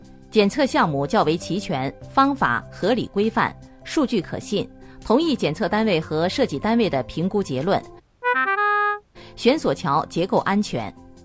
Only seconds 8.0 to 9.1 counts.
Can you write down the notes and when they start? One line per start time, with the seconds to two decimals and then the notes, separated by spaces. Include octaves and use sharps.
8.24 B4
8.35 C4
8.46 G4
8.57 G#4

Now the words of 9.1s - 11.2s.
悬索桥结构安全。